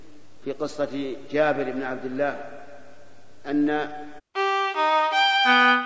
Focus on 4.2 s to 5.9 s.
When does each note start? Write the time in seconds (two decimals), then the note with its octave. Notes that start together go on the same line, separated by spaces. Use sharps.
4.36 G4
4.76 D#4
5.14 G5
5.46 B3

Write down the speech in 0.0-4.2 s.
في قصة جابر بن عبد الله أن